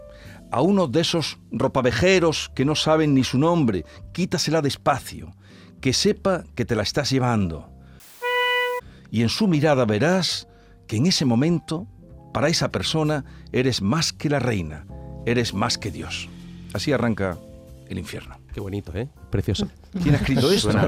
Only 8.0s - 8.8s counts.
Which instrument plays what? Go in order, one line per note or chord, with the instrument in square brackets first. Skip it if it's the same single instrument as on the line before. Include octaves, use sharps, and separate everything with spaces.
[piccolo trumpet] B4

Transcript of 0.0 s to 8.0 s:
a uno de esos ropavejeros que no saben ni su nombre, quítasela despacio, que sepa que te la estás llevando.